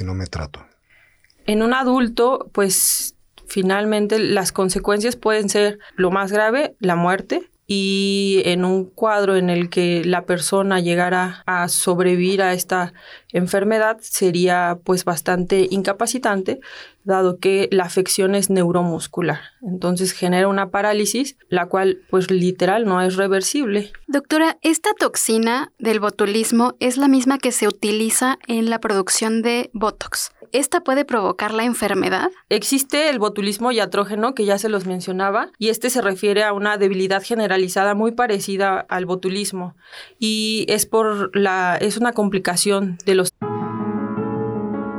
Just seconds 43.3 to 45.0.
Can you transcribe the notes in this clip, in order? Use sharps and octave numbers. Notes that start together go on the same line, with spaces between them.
A2 G#4
A2
G#3
C#4
A2 A4
A2
G#3
C#4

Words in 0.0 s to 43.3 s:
no me trato? En un adulto pues finalmente las consecuencias pueden ser lo más grave, la muerte, y en un cuadro en el que la persona llegara a sobrevivir a esta enfermedad sería pues bastante incapacitante dado que la afección es neuromuscular. Entonces genera una parálisis, la cual pues literal no es reversible. Doctora, ¿esta toxina del botulismo es la misma que se utiliza en la producción de Botox? ¿Esta puede provocar la enfermedad? Existe el botulismo iatrógeno, que ya se los mencionaba, y este se refiere a una debilidad muy parecida al botulismo. Y es por la, es una complicación de los